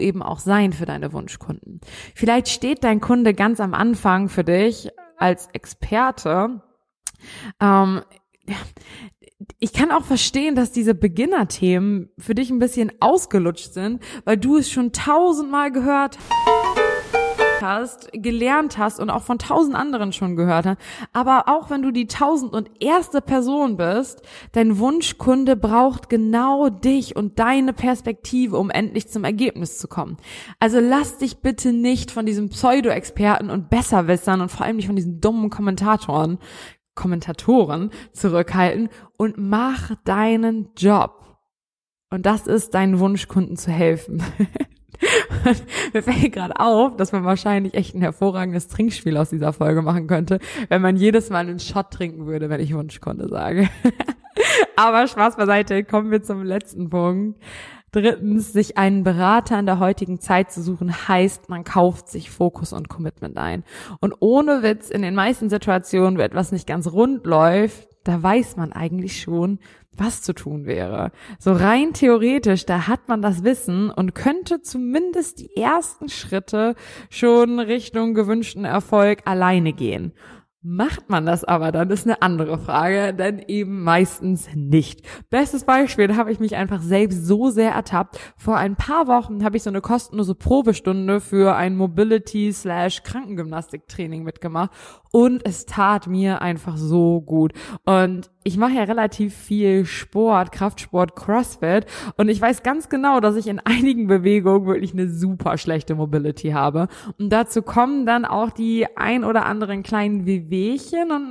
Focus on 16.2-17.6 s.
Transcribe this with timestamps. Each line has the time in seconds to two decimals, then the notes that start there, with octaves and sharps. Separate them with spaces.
16.31 A#5
16.47 A4 F5 A#5 B5
16.64 F#4 B5
16.76 G#4 A4 B4 D5
17.13 A#4 G5
17.38 A4 B4 D5 A5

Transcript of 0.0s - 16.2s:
eben auch sein für deine Wunschkunden. Vielleicht steht dein Kunde ganz am Anfang für dich als Experte. Ähm, ich kann auch verstehen, dass diese Beginner-Themen für dich ein bisschen ausgelutscht sind, weil du es schon tausendmal gehört